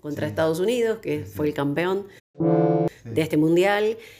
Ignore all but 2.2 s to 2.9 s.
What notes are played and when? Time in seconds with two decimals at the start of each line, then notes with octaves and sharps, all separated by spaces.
2.37 D3 E3 F3